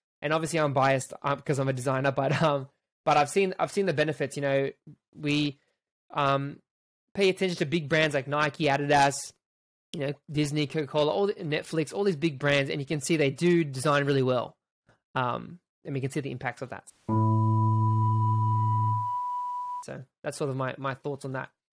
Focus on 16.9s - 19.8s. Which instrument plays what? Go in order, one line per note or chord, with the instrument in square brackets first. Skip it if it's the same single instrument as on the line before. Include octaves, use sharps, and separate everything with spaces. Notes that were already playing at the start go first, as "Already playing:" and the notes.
[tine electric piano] A2 [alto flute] B5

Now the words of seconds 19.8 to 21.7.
So that's sort of my my thoughts on that.